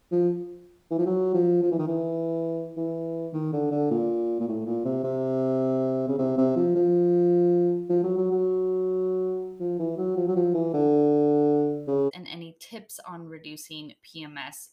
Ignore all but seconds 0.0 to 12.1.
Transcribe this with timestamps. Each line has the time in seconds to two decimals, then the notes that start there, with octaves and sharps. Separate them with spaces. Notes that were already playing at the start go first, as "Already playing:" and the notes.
0.12 F3
0.91 E3
0.98 F3
1.06 F#3
1.34 F3
1.62 F3
1.71 E3
1.79 D#3
1.88 E3
2.77 E3
3.33 D#3
3.53 D3
3.71 D3
3.91 A#2
4.40 A#2
4.48 A2
4.66 A#2
4.85 C3
5.04 C3
6.08 C#3
6.18 C3
6.38 C3
6.56 F3
6.75 F3
7.89 F3
8.04 F#3
8.17 F#3
8.32 F#3
9.60 F3
9.79 E3
9.97 F#3
10.17 F3
10.27 F#3
10.36 F3
10.54 E3
10.74 D3
11.88 C#3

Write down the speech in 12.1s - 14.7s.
And any tips on reducing PMS